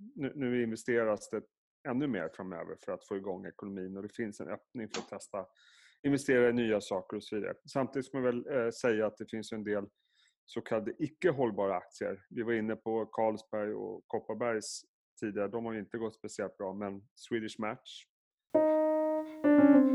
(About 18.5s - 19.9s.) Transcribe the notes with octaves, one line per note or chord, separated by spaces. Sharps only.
D#4
D4
C#4
C4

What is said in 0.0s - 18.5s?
Nu, nu investeras det ännu mer framöver för att få igång ekonomin och det finns en öppning för att testa investera i nya saker och så vidare. Samtidigt ska man väl eh, säga att det finns ju en del så kallade icke hållbara aktier. Vi var inne på Carlsberg och Kopparbergs tidigare. De har ju inte gått speciellt bra men Swedish Match,